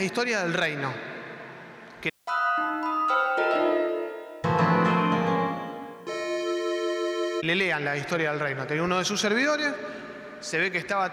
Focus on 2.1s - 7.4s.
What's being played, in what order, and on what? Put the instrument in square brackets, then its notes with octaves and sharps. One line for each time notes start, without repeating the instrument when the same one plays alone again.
[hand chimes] F5 B5 D#6 E6 F#6
D#4
B5 D#6
C5 G5 B5 E6 F6
F4 A4 A#4 D#5 A#5
D#4 F4 D5 E5
[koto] E3 F3 A3 A#3 E4 F#4
F3 F#3 A3 B3 C4 D4
D4 F4 A#4 C5 D5 D#5
G#3 A#3
C#4
[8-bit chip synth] F4 A4 D#5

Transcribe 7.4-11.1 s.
le lean la historia del reino. Tenía uno de sus servidores, se ve que estaba